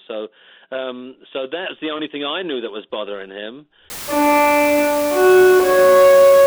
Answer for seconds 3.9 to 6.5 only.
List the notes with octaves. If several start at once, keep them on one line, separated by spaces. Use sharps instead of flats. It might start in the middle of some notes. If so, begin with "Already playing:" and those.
D4
F#4
C#5